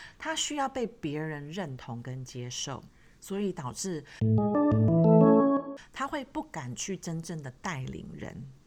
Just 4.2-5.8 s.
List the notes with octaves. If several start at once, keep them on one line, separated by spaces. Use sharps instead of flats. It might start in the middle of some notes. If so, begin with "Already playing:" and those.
A2
G#3
D4
A2
E3
A3
C#4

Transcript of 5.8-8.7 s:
他会不敢去真正的带领人。